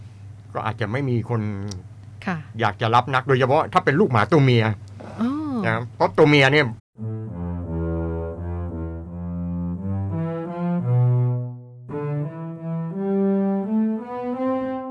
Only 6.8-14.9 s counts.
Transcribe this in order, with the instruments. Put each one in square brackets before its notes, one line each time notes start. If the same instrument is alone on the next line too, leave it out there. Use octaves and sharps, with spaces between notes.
[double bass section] A2
F2
E2
F2
E2
F2
G2
E3
F3
B2
D3
E3
E3
G3
A3
B3
C4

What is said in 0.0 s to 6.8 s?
ก็อาจจะไม่มีคนค่ะอยากจะรับนักโดยเฉพาะถ้าเป็นลูกหมาตัวเมียอ๋อนะเพราะตัวเมียเนี่ย